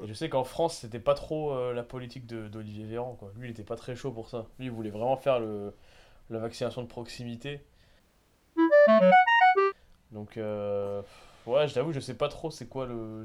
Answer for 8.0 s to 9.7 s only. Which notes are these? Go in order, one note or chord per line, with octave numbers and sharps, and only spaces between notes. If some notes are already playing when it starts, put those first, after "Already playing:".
E4
D5
A3
F#3
F#5
A#5
F#5
G4